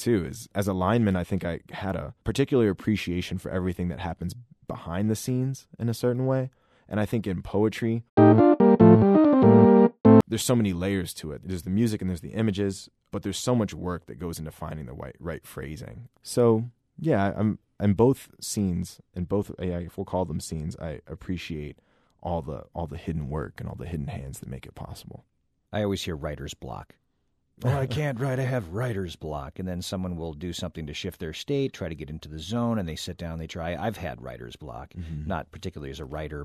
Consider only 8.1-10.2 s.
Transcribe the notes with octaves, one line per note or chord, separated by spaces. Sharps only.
A2 D#4 G4
D4 F4
G3 A#3
A2 F3 A3
G3
D#4
D4
C4
A2 G3 A#3
A2 A3 C4